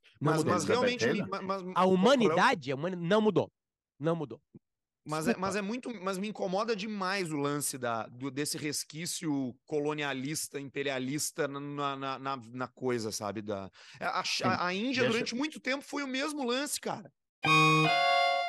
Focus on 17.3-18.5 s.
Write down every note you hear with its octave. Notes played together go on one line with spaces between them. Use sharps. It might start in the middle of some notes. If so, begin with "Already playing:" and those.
D#3 G5 C#6 D#6
C#5 F5 F#5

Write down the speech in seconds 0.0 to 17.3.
Mas, mas, realmente. Mas, a humanidade, a humanidade não mudou. Não mudou. Mas é, mas é muito, mas me incomoda demais o lance da, do, desse resquício colonialista, imperialista na, na, na, na coisa, sabe? Da, a, a, a Índia, Deixa... durante muito tempo, foi o mesmo lance, cara.